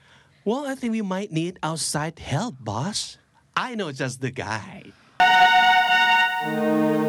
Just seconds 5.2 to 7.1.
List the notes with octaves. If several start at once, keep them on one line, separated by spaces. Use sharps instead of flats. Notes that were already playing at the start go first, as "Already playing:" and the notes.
Already playing: F#5 A#5
F#5 A#5
D#3 A3 D#4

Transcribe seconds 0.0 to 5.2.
Well i think we might need outside help boss. I know just the guy